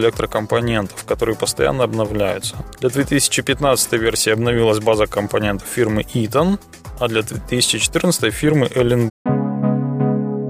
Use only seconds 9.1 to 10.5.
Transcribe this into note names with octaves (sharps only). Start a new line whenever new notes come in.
C#3 G#3 B3
C#3 G#3 B3
C#3 G#3 B3